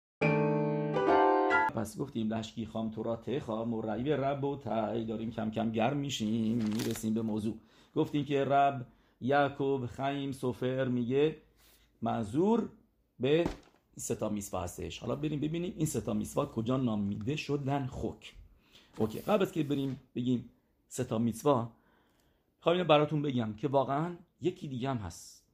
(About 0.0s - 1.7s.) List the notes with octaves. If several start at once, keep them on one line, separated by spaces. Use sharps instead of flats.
D#3 A3 D4 D7 D#7
G4 B4
D#4 F4 G4 C5 F#5 A5
A5 B5 F6 G#6 B6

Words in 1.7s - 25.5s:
پس گفتیم لشکی خام تو را تخام و رعیب رب و تایی داریم کم کم گرم میشیم. می‌رسیم به موضوع. گفتیم که رب یعقوب خیم سفر میگه منظور به ستا میسوا هستش حالا بریم ببینیم این ستا میسوا کجا نامیده شدن خوک. اوکی قبل از که بریم بگیم ستا میسوا خواهیم براتون بگم که واقعا یکی دیگه هم هست.